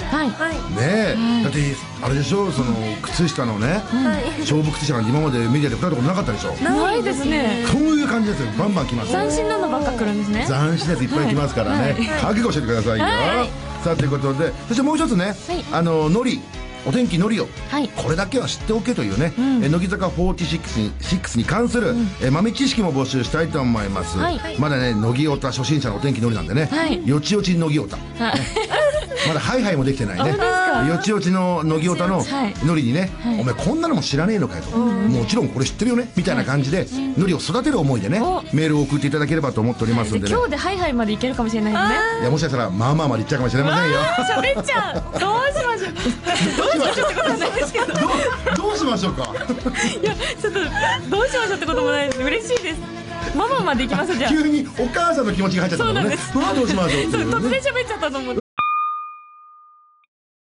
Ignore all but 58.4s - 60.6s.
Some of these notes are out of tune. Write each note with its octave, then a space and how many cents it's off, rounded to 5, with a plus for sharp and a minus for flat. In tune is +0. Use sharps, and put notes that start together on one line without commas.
D#6 -35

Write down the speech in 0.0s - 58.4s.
ねはい。はい。え、だってあれでしょ？その靴下のね、勝負靴下なんて今までメディアで答えたことなかったでしょ？ないですね。そういう感じですよ。バンバン来ます。斬新なのばっか来るんですね。斬新なやついっぱい来ますからね、覚悟しててくださいよ、はい。さあということでそしてもう一つね、い。あののり。お天気のりを、はい。これだけは知っておけというね、え乃木坂46に6に関する、え豆知識も募集したいと思います、はい。まだね乃木オタ初心者のお天気のりなんでね、はい。よちよち乃木オタ。はい。まだハイハイもできてないね。よちよちの乃木オタのはい。のりにね、はい。お前こんなのも知らねえのかよと、もちろんこれ知ってるよねみたいな感じで、のりを育てる思いでねお。メールを送っていただければと思っておりますんで。ね、今日でハイハイまでいけるかもしれないで。すね。いやもしかしたらまあまあまでいっちゃうかもしれませんよ。喋っちゃう。どうしましょう？どうしましょう？ってことはないですけど。どうしましょう？かいや、ちょっと、どうしましょうってこともないです。嬉しいです。ママまで行きますじゃあ。急にお母さんの気持ちが入っちゃったのね。そうなんです。まあどうしましょう？うね突然喋っちゃったと思って。